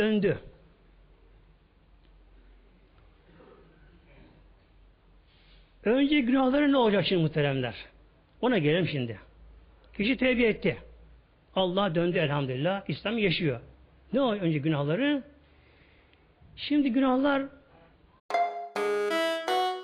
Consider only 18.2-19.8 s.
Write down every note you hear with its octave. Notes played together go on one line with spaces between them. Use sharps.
G#3 F5
D3 G#3
E4
B3 F#4